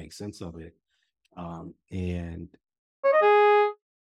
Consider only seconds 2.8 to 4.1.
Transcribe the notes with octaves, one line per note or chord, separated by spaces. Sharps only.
C#5
D#5
G#4